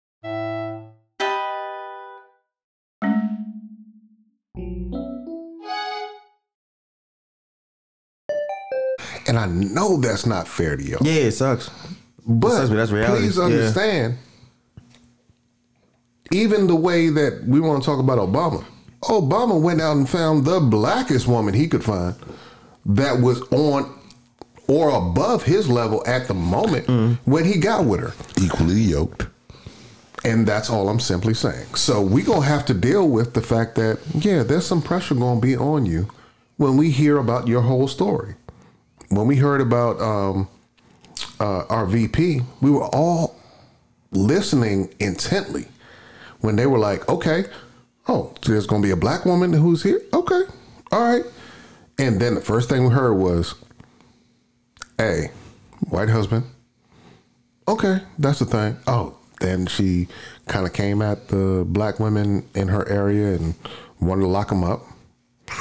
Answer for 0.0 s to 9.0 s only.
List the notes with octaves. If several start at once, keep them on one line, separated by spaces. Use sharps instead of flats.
A2 E5
G4 B4 D#5 A5
G#3 A3 C#4
A#1 F3 F#3
B3 C#4 E5
E4
G#4 F#5
D5
G5
C5